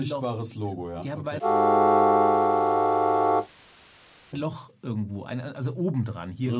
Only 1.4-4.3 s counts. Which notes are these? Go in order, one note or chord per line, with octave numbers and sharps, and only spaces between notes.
G#2 G#3 F#4 G4 A4 F5